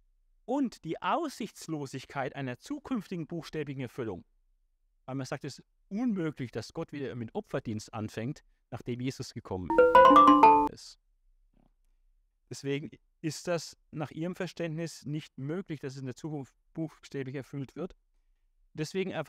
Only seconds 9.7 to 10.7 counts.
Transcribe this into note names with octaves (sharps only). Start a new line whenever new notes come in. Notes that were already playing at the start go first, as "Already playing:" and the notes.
Already playing: E4
B4
C5 B5
C6
D4
D6
D4 C6
A4 A5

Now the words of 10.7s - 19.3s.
ist. Deswegen ist das nach ihrem Verständnis nicht möglich, dass es in der Zukunft buchstäblich erfüllt wird. Deswegen